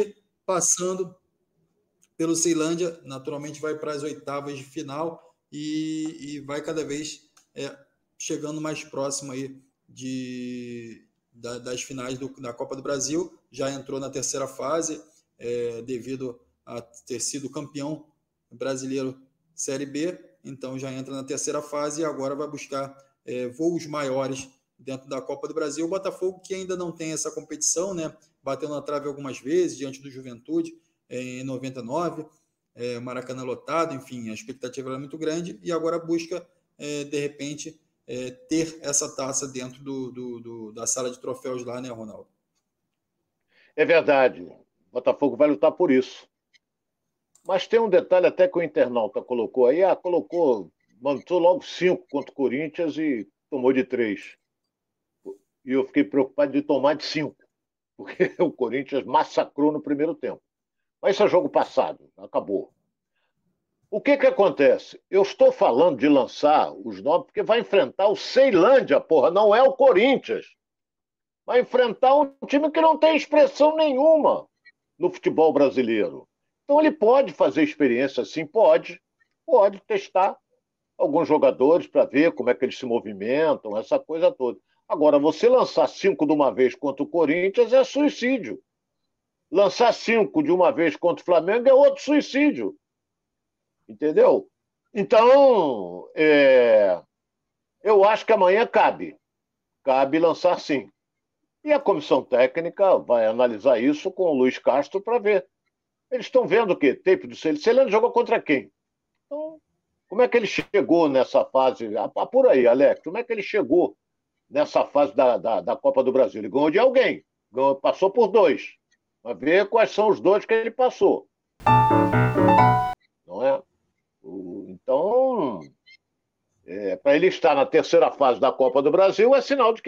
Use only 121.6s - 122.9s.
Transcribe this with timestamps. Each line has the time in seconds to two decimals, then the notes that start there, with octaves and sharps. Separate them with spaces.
121.66 B1 A5 D6
121.90 A2 F#3 D4
122.13 B1
122.35 A2 F#3 D4
122.48 A5
122.58 B1 F#5 B5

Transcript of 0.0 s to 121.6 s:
e passando pelo Ceilândia, naturalmente vai para as oitavas de final e, e vai cada vez é, chegando mais próximo aí de, da, das finais do, da Copa do Brasil. Já entrou na terceira fase, é, devido a ter sido campeão brasileiro Série B, então já entra na terceira fase e agora vai buscar é, voos maiores dentro da Copa do Brasil. O Botafogo, que ainda não tem essa competição, né? Bateu na trave algumas vezes diante do Juventude é, em 99, é, Maracanã lotado, enfim, a expectativa era muito grande e agora busca, é, de repente, é, ter essa taça dentro do, do, do, da sala de troféus lá, né, Ronaldo? É verdade. O Botafogo vai lutar por isso. Mas tem um detalhe até que o internauta colocou aí, ah, colocou, mandou logo cinco contra o Corinthians e tomou de três e eu fiquei preocupado de tomar de cinco, porque o Corinthians massacrou no primeiro tempo. Mas isso é jogo passado, acabou. O que que acontece? Eu estou falando de lançar os nomes porque vai enfrentar o Ceilândia, porra, não é o Corinthians. Vai enfrentar um time que não tem expressão nenhuma no futebol brasileiro. Então ele pode fazer experiência assim, pode, pode testar alguns jogadores para ver como é que eles se movimentam, essa coisa toda. Agora, você lançar cinco de uma vez contra o Corinthians é suicídio. Lançar cinco de uma vez contra o Flamengo é outro suicídio. Entendeu? Então, é... eu acho que amanhã cabe. Cabe lançar sim. E a comissão técnica vai analisar isso com o Luiz Castro para ver. Eles estão vendo o quê? Tempo do Celeno. Celeno jogou contra quem? Então, como é que ele chegou nessa fase? Por aí, Alex, como é que ele chegou nessa fase da, da, da, Copa do Brasil. Ele ganhou de alguém, ganhou, passou por dois. Vai ver quais são os dois que ele passou.